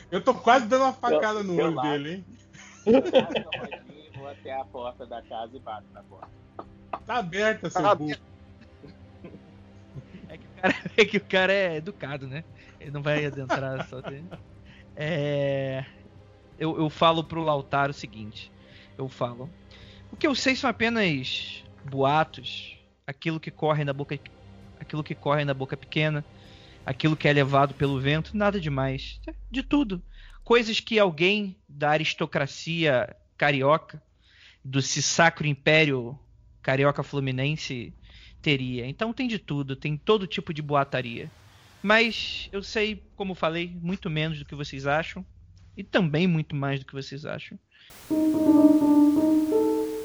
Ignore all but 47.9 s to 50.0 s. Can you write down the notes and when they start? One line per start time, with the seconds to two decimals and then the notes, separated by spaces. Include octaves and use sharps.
48.10 D#4
48.34 D#4
48.46 D4
48.57 D#4
48.81 D4
49.16 D#4
49.51 A4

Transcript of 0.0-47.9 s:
eu tô quase dando uma facada no eu olho lá. dele, hein? Eu vou até a porta da casa e bato na porta. Tá aberta, seu Tá burro. é, que o cara, é que o cara é educado, né? Ele não vai adentrar só dele. É, eu, eu falo pro Lautaro o seguinte. Eu falo. O que eu sei são apenas boatos, aquilo que corre na boca, aquilo que corre na boca pequena, aquilo que é levado pelo vento, nada demais, de tudo, coisas que alguém da aristocracia carioca, do se sacro império carioca fluminense teria. Então tem de tudo, tem todo tipo de boataria. Mas eu sei, como falei, muito menos do que vocês acham e também muito mais do que vocês acham.